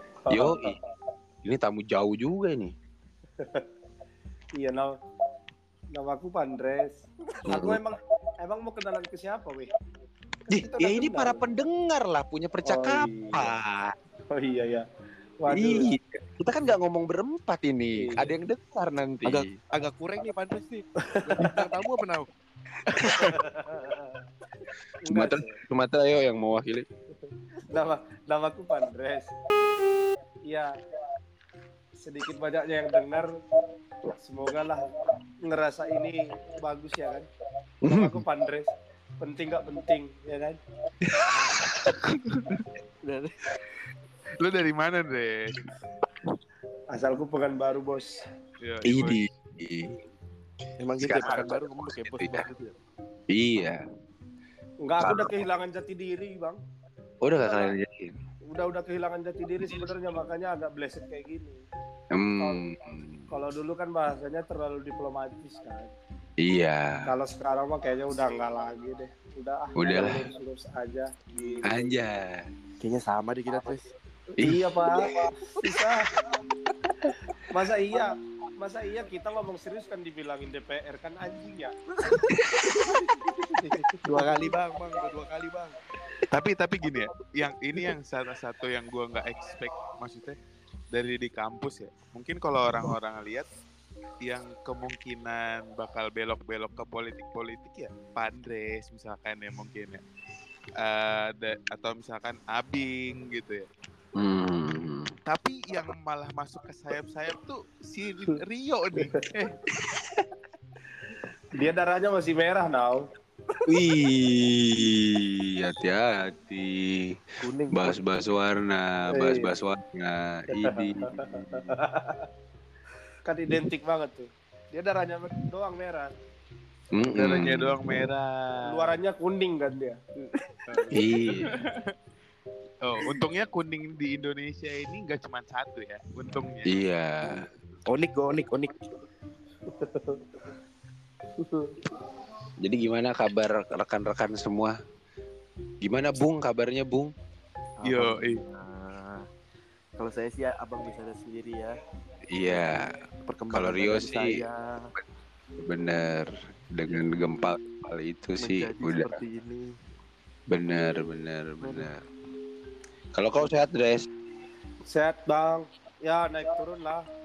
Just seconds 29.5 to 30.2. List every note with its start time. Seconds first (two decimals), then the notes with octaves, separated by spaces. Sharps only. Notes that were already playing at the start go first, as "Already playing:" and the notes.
Already playing: G#4
29.80 G4